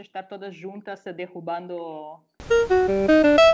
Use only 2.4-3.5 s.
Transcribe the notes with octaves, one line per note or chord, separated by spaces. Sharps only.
A#4
F#4
G3
D#4
D4
E5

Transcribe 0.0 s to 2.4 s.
estar todas juntas derrubando